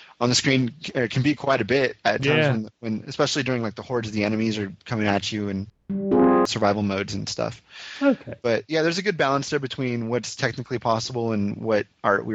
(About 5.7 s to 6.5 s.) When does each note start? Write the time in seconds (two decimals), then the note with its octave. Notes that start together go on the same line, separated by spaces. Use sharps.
5.90 G3
6.11 C4 F4 G#4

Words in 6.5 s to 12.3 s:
survival modes and stuff. Okay. But yeah, there's a good balance there between what's technically possible and what art we